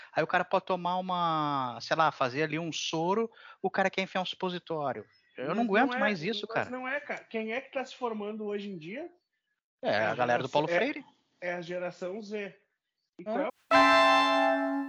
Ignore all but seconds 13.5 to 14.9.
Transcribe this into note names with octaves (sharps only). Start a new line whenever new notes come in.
C#4 E5 G5 A5 C6